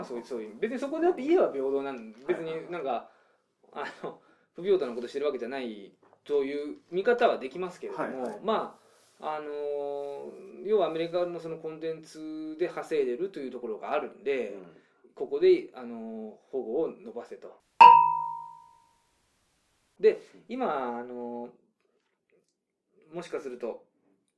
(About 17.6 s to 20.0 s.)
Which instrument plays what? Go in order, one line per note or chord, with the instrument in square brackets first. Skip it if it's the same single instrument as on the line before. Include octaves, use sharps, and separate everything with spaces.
[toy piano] A#5 B5